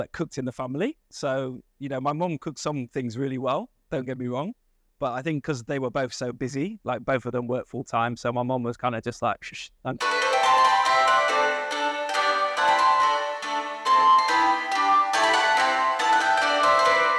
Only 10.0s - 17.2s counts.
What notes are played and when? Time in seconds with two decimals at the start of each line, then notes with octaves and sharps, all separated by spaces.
10.01 A3 D4 F#4 B4
10.11 B4
10.22 A4 C5
10.33 E5 G5
10.43 C4 G4 A5 C6
10.58 C6
10.65 G5 B5
10.85 C4 G4 E5 G5
11.07 D5 F#5
11.28 A3 C4 F#4 A4
11.71 D4 A4
12.09 G5
12.14 B3 D4 G4 D5 F#5
12.57 A3 C4 E4 F#5 A5
12.68 G5 B5
12.79 A5 C6
13.00 D4 F#4 A4
13.42 A3 D4 A4
13.85 C4 E4 A4 A5 C6
14.18 C6
14.28 B3 E4 G4 G5 B5
14.72 D4 G4
15.13 A3 E4 G4 A5
15.23 B5
15.33 F#5 A5
15.57 C4 E4 G4
15.99 B3 E4 A4 F#5 A5
16.13 F#5
16.20 E5 G5
16.37 G5
16.42 D4 F#4 A4 D5 F#5
16.63 C5 E5
16.79 C5
16.85 C4 E4 A4 B4 D5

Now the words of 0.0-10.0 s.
that cooked in the family. So you know, my mom cooked some things really well. Don't get me wrong, but I think because they were both so busy, like both of them worked full time, so my mom was kind of just like, Shh, and